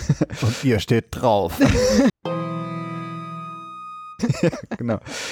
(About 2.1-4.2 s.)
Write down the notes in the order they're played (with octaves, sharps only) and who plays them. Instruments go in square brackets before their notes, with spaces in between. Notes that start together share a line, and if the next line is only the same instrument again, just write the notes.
[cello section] B2 F#3 E4 [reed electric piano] E3 [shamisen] C5 [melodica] D#6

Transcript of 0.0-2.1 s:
Und ihr steht drauf.